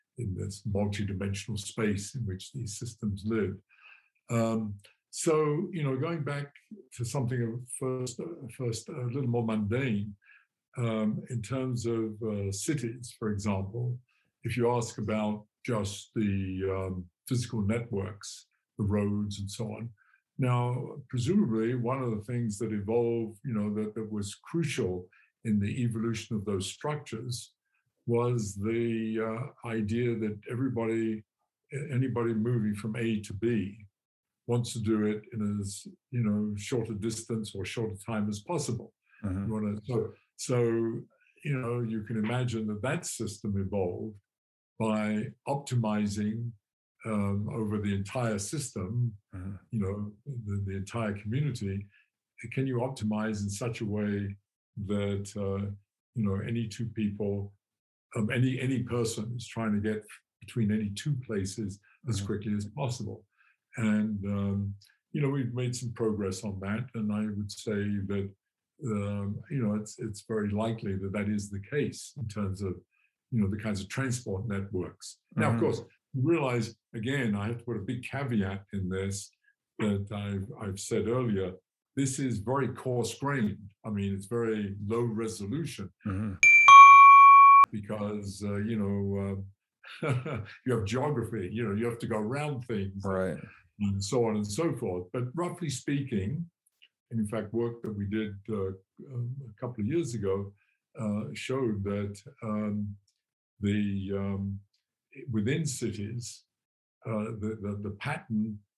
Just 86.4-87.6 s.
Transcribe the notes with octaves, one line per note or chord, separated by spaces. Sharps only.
D7
C#6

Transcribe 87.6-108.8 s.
because uh, you know uh, you have geography. You know, you have to go around things, right, and so on and so forth. But roughly speaking, and in fact, work that we did uh, um, a couple of years ago uh, showed that um, the um, within cities, uh, the, the, the pattern